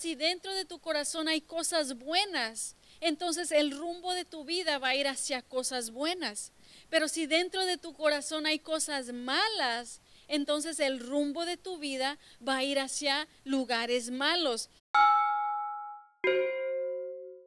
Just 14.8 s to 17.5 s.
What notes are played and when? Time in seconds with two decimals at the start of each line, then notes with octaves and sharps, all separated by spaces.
14.95 G#5 E6 F6
16.24 F#4 C5